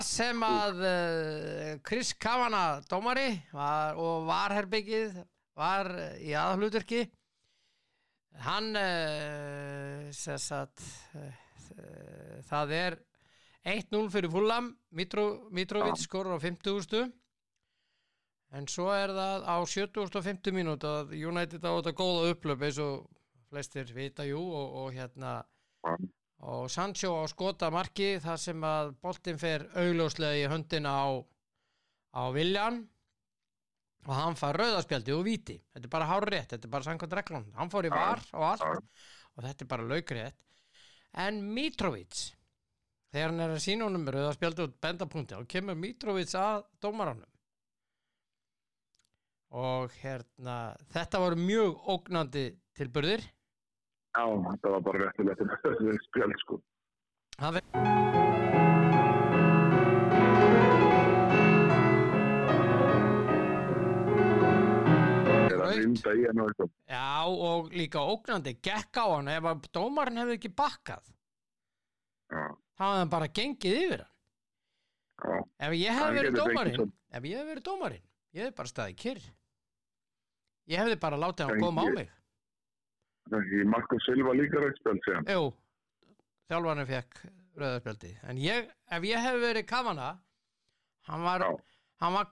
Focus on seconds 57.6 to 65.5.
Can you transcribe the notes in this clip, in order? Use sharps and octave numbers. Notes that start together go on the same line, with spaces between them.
B2 G#3 F#5
G#5
F#4 F#5
A#2 F#3 G#4 G#5
E5
F#5
C#3 E3 G#3 G#4 G#5
F#5
A#2 F#3 G#4 G#5
C#3 E3 G#3
A#2 F#3 F#4 F#5
A#2 G#3 F#4 F#5
B3 B4
F#4
G#3 G#4
B2 F#3 A#3 A#4
B3 B4
E4 E5
G#4 G#5
A#2 F#3 F#4 F#5
C#3 E3 G#3 F#4 F#5
B2 G#3 E4 E5
C#3 G#3
C#5
A#2 F#3 D#4 D#5
C#4 C#5
B3 B4
C#4 C#5
B2 G#3 D#4 D#5
C#3 F#3 D#4 D#5
A#2 F#3
A#2 G#3 G#4
F#4
E4
F#3 F#4
A#2 G#3
B2 D#3 F#3 D#4
A#2 C#3 G#3 C#4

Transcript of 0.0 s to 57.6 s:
sem að uh, Chris Kavanagh dómari var, og varherbyggið var í aðhlutverki hann uh, sagt uh, það er 1-0 fyrir Fulham Mitro, Mitrovic Já. skorur á 50. en svo er það á 70. mínút að United á þetta góða upplöp eins og flestir vita jú og, og hérna Já. og Sancho á skota marki þar sem að boltin fer augljóslega í höndina á, á Viljan og hann fær rauðaspjaldi og víti þetta er bara hár rétt, þetta er bara samkvæmt reglum hann fór í var og allt og þetta er bara laukrétt en Mitrovic þegar hann er að sína honum með rauðaspjaldi og bendapunkti þá kemur Mitrovic að dómaranum og hérna þetta voru mjög ógnandi tilburðir. Já, þetta var bara réttilegt þetta spjald sko. Það